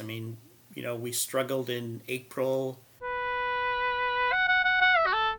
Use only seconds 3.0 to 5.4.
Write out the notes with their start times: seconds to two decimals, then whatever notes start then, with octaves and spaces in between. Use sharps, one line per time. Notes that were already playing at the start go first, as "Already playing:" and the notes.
3.02 B4
4.32 F#5
4.48 F#5
4.65 F#5
4.81 F#5
4.97 E5
5.06 F#4
5.13 A4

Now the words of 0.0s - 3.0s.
I mean, you know, we struggled in April,